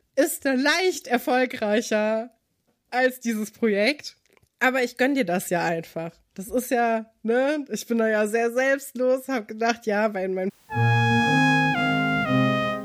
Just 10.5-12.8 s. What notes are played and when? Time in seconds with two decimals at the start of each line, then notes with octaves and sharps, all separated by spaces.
10.71 A#2 A#3 G#5
11.23 D#3 C4
11.75 D#3 G#3 C4 F5
12.25 C3 G#3 C4 D#5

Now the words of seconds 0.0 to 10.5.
ist leicht erfolgreicher als dieses Projekt. Aber ich gönn dir das ja einfach. Das ist ja, ne, ich bin da ja sehr selbstlos, hab gedacht, ja, mein, mein